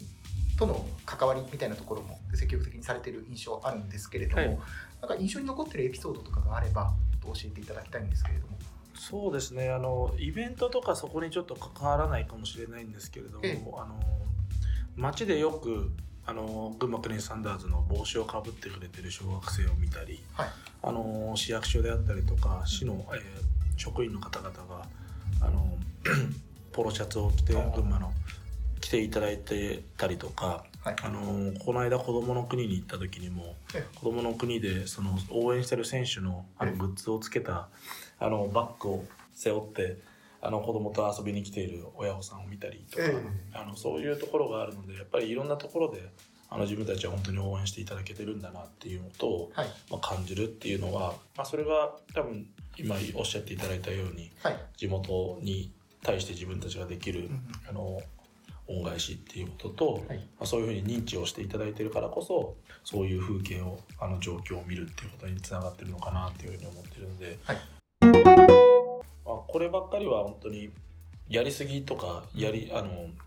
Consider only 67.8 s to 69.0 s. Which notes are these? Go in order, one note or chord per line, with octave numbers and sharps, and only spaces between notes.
A#3
A#4
F#4
F#4
B4